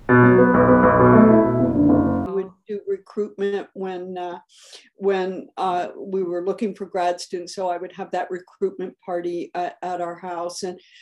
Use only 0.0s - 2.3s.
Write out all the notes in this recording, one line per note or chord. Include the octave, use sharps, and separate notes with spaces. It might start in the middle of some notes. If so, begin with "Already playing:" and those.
B2
F#3
B3
B1
B3
B1
B2
A3
E4
B2
F#1
D3
F#1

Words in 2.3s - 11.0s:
would do recruitment when uh, when uh, we were looking for grad students. So i would have that recruitment party at, at our house and